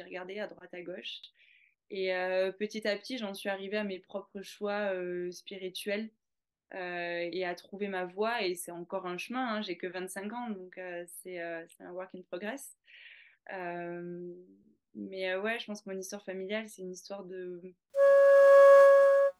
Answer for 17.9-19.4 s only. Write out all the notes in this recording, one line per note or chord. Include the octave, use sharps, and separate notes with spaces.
C#5